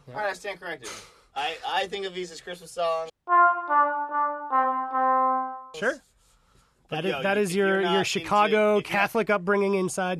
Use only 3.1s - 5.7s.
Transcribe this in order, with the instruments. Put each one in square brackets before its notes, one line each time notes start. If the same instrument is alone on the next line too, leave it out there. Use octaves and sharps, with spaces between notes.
[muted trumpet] F4
D4
D4
C4
C4